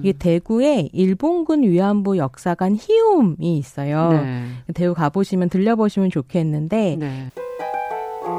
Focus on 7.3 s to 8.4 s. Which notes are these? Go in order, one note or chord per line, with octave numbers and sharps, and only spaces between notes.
B4 C5
D#5 G5 G#5 B5
G5
A4 E5 F#5
F3 G#4 C#5 C#6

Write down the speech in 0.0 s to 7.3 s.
이게 대구에 일본군 위안부 역사관 희움이 있어요. 네. 대구 가보시면 들려보시면 좋겠는데 네.